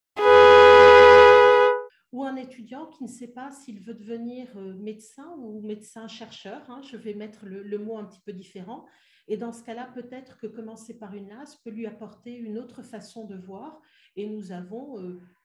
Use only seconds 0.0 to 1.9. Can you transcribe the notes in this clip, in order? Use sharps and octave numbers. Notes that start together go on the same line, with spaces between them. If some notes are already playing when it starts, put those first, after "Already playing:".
G#4 B4